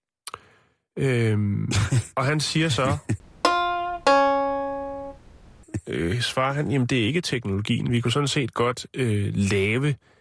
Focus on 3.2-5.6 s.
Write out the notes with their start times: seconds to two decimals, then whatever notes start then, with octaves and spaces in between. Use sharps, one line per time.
3.45 F4
4.07 C#4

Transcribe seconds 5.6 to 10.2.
øh, svarer han, jamen det er ikke teknologien. Vi kunne sådan set godt øh, lave